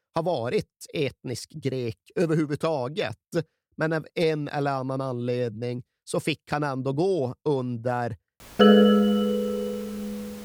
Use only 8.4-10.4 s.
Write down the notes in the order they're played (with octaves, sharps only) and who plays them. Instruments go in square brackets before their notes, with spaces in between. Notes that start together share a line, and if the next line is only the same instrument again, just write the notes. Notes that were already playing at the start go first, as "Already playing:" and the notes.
[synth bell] G#3 G#4 A4 B4 E6 F#7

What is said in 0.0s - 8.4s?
ha varit etnisk grek överhuvudtaget. Men av en eller annan anledning så fick han ändå gå under